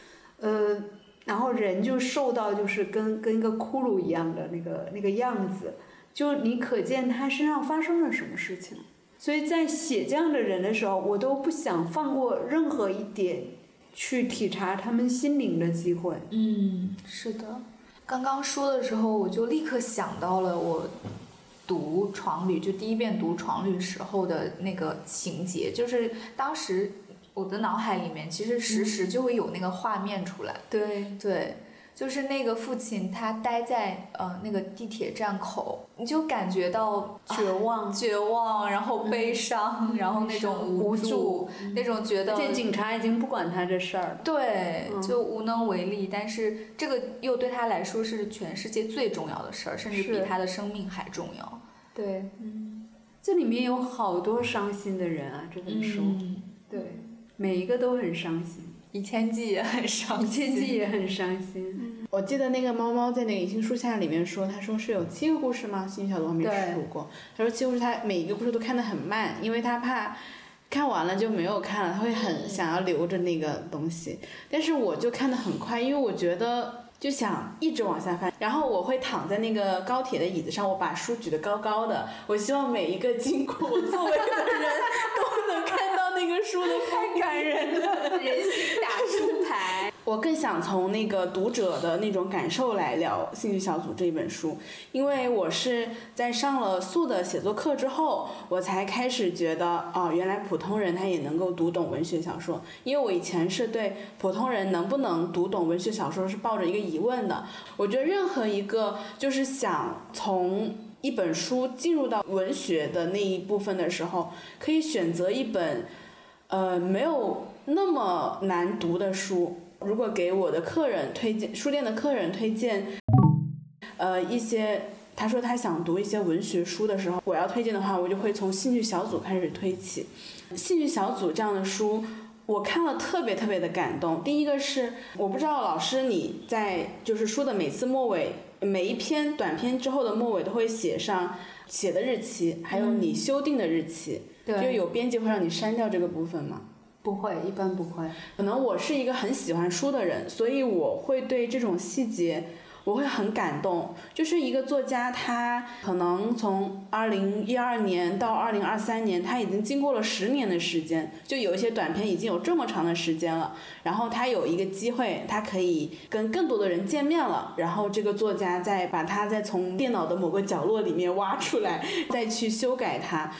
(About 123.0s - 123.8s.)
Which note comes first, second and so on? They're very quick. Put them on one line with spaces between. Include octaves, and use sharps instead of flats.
A2 C3 G3 D#3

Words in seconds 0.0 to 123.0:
呃，然后人就瘦到就是跟跟一个骷髅一样的那个那个样子，就你可见他身上发生了什么事情。所以在写这样的人的时候，我都不想放过任何一点去体察他们心灵的机会。嗯，是的。刚刚说的时候，我就立刻想到了我读《床旅》就第一遍读《床旅》时候的那个情节，就是当时我的脑海里面其实时时就会有那个画面出来。对，对，就是那个父亲他待在呃那个地铁站口，你就感觉到绝望、绝望，然后悲伤，然后那种无助，那种觉得，这警察已经不管他这事儿了，对，就无能为力。但是这个又对他来说是全世界最重要的事儿，甚至比他的生命还重要。对，嗯，这里面有好多伤心的人啊，这本书，对，每一个都很伤心。一千季也很伤心，一千季也很伤心。我记得那个猫猫在那个银杏树下里面说，他说是有七个故事吗？幸运小组还没数过。他说七个故事，他每一个故事都看得很慢，因为他怕看完了就没有看了，他会很想要留着那个东西。但是我就看的很快，因为我觉得就想一直往下翻。然后我会躺在那个高铁的椅子上，我把书举得高高的，我希望每一个经过我座位的人都能看到那个书的太感人了，人心打书牌。我更想从那个读者的那种感受来聊《兴趣小组》这一本书，因为我是在上了素的写作课之后，我才开始觉得，哦，原来普通人他也能够读懂文学小说。因为我以前是对普通人能不能读懂文学小说是抱着一个疑问的。我觉得任何一个就是想从一本书进入到文学的那一部分的时候，可以选择一本，呃，没有那么难读的书。如果给我的客人推荐书店的客人推荐，